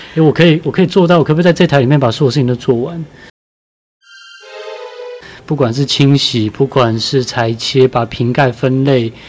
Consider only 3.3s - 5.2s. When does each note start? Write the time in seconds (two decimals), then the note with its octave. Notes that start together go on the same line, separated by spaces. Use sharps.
4.00 F6 G6
4.39 G#4 A4 C5 D#5 A5
4.69 B4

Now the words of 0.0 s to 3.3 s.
诶，我可以，我可以做到，我可不可以在这台里面把所有事情都做完？